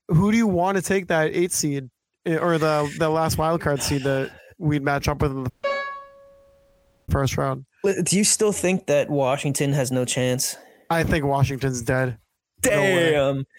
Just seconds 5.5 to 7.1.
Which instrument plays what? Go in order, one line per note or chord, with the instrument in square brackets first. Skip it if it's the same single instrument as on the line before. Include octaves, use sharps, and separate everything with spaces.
[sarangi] C#5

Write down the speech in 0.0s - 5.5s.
Who do you want to take that eight seed eh, or the the last wild card seed that we'd match up with in the